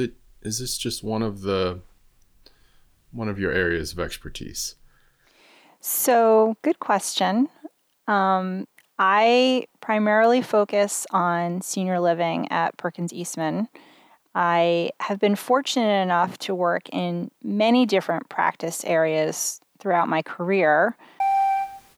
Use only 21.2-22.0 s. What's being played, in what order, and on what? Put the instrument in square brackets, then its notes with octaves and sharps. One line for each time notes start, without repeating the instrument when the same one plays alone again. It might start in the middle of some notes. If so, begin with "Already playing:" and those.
Already playing: [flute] G5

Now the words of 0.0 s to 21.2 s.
it is this just one of the one of your areas of expertise? So, good question. Um, I primarily focus on senior living at Perkins Eastman. I have been fortunate enough to work in many different practice areas throughout my career.